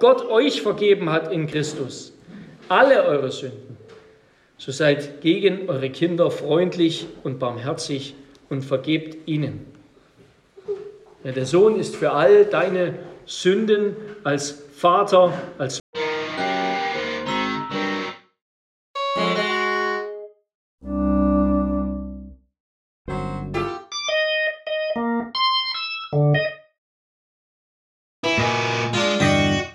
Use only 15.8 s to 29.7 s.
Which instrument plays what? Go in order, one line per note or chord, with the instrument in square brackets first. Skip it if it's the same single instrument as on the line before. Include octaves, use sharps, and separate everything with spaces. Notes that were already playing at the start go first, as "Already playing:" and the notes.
[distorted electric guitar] D#3 F3 [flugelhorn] A#4
[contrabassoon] F#2 [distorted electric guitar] A#3 B3 [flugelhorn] G4 [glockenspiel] F#6
[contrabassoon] D#2 [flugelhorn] C5
[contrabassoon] G#1 [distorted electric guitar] D#3 [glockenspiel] A#5 E6 B6
[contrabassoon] G2 [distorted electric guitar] F#3 C4 [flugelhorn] A#4
[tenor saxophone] C#5
[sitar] F2 G#3
[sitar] G#3 [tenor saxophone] F#4
[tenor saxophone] F#4
[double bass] C2 D4
[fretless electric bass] G1 F#2 [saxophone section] F#3 C5
[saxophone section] E2 A4 [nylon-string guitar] F4 [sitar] G4
[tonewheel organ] D6
D#5
D#5
A#3
C6
E6
D3
D#5
[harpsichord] E3 [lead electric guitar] E4
[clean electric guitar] A#2 D#5 G#5 [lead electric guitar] A#3 F#4
[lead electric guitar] G#3 [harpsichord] D4 F4
[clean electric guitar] E2 G2 D3 [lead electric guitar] F#4 [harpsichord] D5 D#5 G5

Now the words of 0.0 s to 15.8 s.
Gott euch vergeben hat in Christus, alle eure Sünden, so seid gegen eure Kinder freundlich und barmherzig und vergebt ihnen. Ja, der Sohn ist für all deine Sünden als Vater, als